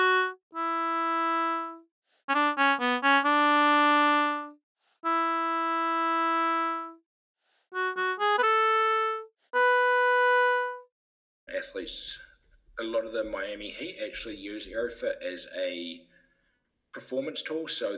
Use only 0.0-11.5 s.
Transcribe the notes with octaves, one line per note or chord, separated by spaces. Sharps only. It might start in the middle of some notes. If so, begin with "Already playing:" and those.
Already playing: F#4
E4
C#4
D4
C#4
B3
C#4
D4
E4
F#4
F#4
G#4
B4
A4
B4